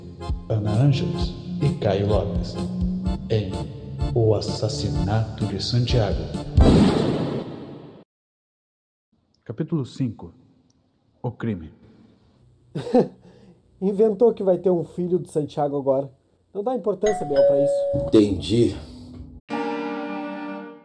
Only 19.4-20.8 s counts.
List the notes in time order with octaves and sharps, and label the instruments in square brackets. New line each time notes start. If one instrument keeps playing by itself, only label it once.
[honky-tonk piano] E2 C#4 G#5 [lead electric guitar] G3 [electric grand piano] A#3 [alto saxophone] D4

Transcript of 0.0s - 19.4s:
Ana Ângeles e Caio Lopes, em O Assassinato de Santiago. Capítulo 5 O Crime Inventou que vai ter um filho do Santiago agora. Não dá importância, Bel, pra isso. Entendi.